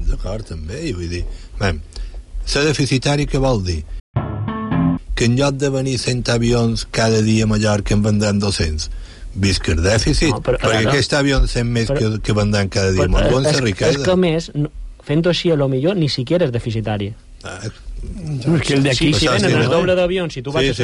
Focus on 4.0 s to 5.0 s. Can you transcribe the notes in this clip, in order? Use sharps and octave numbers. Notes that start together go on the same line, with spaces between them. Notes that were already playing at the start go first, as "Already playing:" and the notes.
D2 G#2
A3
E1 E2 G2 C4